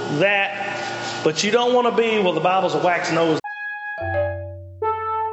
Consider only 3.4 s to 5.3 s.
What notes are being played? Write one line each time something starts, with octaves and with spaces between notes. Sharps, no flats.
G#5
F#2 E5
D5
A4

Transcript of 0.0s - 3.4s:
that, but you don't want to be, well, the Bible's a wax nose.